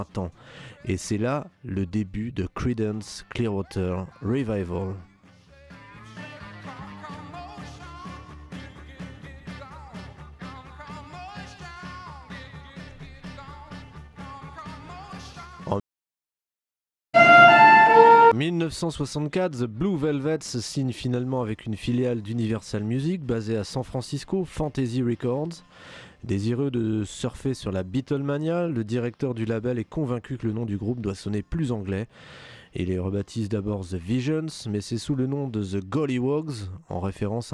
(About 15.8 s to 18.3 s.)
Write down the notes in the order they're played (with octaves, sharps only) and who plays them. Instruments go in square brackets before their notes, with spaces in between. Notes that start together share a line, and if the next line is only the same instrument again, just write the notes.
[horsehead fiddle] F5
A5
A#4